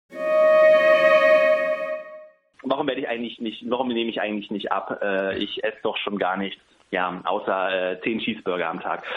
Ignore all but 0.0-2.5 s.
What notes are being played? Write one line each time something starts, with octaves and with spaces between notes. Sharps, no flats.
C#5 D#5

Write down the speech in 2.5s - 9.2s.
Warum werde ich eigentlich nicht, warum nehme ich eigentlich nicht ab? Äh, ich esse doch schon gar nichts ja, außer äh, zehn Cheeseburger am Tag.